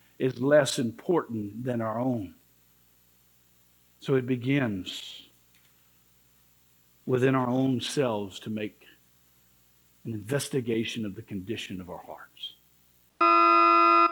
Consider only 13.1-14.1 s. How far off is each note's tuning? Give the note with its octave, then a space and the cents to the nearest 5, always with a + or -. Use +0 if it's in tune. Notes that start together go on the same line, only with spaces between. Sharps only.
E4 +45 D#6 +0